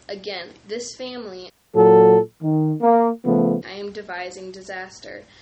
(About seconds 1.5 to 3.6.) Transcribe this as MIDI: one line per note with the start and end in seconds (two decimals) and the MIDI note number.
1.75 2.17 46
1.75 2.17 54
1.75 2.17 69
2.42 2.72 51
2.80 3.08 58
3.23 3.55 49
3.23 3.55 53
3.23 3.55 57
3.23 3.55 59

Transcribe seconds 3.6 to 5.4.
I am devising disaster,